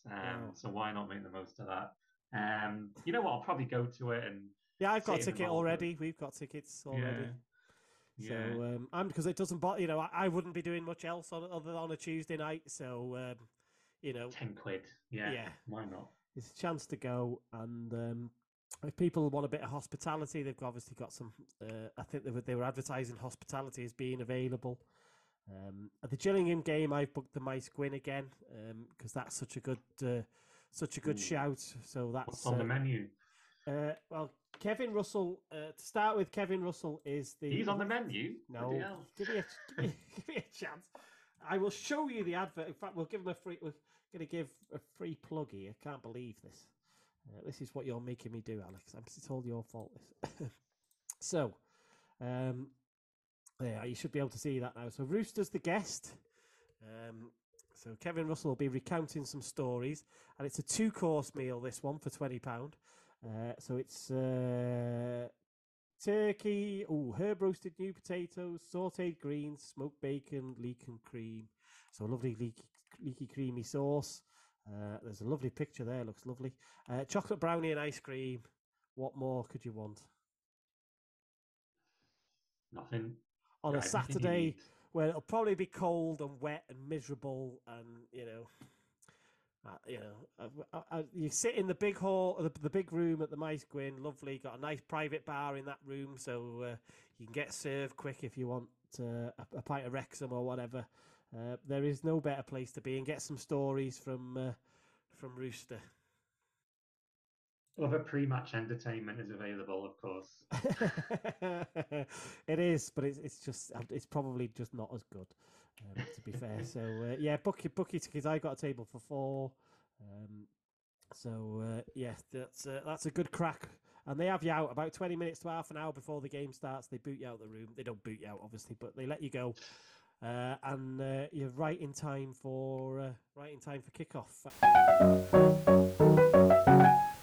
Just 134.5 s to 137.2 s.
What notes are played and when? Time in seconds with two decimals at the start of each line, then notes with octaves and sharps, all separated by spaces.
134.63 G#5
134.75 F#5
134.88 E5
135.00 F#2 D#5
135.33 D#3 F#3 C#5
135.67 F#2 C#5
136.00 D#3 F#3 A4
136.17 B4
136.33 F#2 C#5
136.50 E5
136.67 C#3 F#3 F#5
136.80 F#5
136.84 G#5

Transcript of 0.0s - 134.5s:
Um, No. So why not make the most of that? Um, you know what? I'll probably go to it and Yeah, I've got a Sit in the ticket already. We've got tickets already. Yeah. So um, I'm because it doesn't bother you know I, I wouldn't be doing much else on other than on a Tuesday night. So um, you know 10 quid. Yeah. Yeah. Why not? it's a chance to go and um, if people want a bit of hospitality, they've obviously got some. Uh, I think they were they were advertising hospitality as being available. Um, at the Gillingham game, I've booked the Mice Gwyn again because that's such a good uh, such a good Ooh. shout. So that's What's on the uh, menu? uh, well, Kevin Russell. Uh, to start with, Kevin Russell is the He's on the menu? No, give me, a, give, me, give me a chance. I will show you the advert. In fact, we'll give him a free. We're going to give a free plug here. I can't believe this. Uh, this is what you're making me do, Alex. I'm, it's all your fault. So, um, yeah, you should be able to see that now. So, Rooster's the guest. Um, so Kevin Russell will be recounting some stories, and it's a two-course meal. This one for twenty pound. Uh, so it's uh, turkey, oh, herb roasted new potatoes, sautéed greens, smoked bacon, leek and cream. So a lovely leaky, leaky creamy sauce. Uh, there's a lovely picture there, looks lovely. Uh, chocolate brownie and ice cream. What more could you want? Nothing. On a Got everything you Saturday where it'll probably be cold and wet and miserable and, you know, uh, you know, uh, uh, uh, you sit in the big hall, the, the big room at the Mice Gwyn, lovely. Got a nice private bar in that room, so uh, you can get served quick if you want uh, a, a pint of Wrexham or whatever. Uh, there is no better place to be and get some stories from uh, from Rooster. Other pre-match entertainment is available, of course. it is, but it's it's just it's probably just not as good, um, to be fair. So uh, yeah, book your book your tickets. I got a table for four. Um, so uh, yeah, that's uh, that's a good crack. And they have you out about twenty minutes to half an hour before the game starts. They boot you out of the room. They don't boot you out, obviously, but they let you go. Uh, and uh, you're right in time for uh, right in time for kickoff.